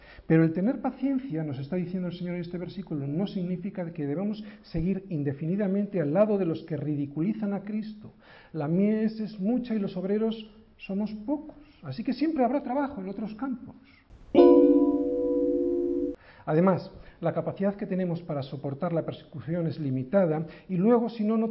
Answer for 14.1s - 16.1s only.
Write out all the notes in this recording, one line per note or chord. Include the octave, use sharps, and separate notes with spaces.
C#4 D4 F4 B4